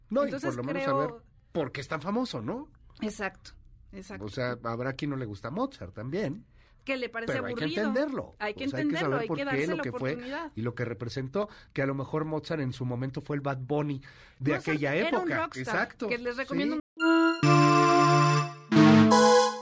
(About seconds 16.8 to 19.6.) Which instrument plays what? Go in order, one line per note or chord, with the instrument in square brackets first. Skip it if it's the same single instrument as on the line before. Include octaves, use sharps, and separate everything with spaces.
[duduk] E4 [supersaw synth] F6
[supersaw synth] D3 D6 E7 [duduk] F4
[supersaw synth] A2 D#3 [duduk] A3
[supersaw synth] B4 G#5 C6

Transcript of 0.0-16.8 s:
No, Entonces y por lo menos saber por qué es tan famoso, ¿no? Exacto, exacto. O sea, habrá quien no le gusta Mozart también. Que le parece Pero hay que entenderlo. Hay que saber hay por que qué, darse lo la que fue oportunidad. y lo que representó, que a lo mejor Mozart en su momento fue el Bad Bunny de Mozart aquella Era época. un rockstar, Exacto. Que les recomiendo sí.